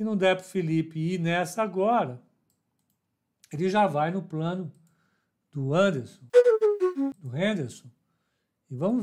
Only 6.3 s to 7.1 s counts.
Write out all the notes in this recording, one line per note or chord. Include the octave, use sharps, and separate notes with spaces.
B4
B4
A4
A4
G#4
F#4
C#4